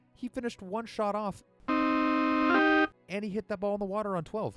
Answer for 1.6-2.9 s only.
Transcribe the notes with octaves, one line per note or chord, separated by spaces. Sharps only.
C4 D#4
F4
D#4 G4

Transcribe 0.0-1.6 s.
He finished one shot off